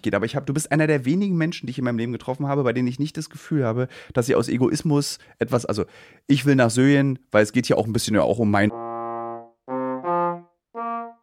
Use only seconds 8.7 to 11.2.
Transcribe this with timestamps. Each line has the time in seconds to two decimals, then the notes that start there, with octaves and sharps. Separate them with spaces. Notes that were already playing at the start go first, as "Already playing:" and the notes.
Already playing: A#2
9.68 C3
10.04 F3
10.75 A#3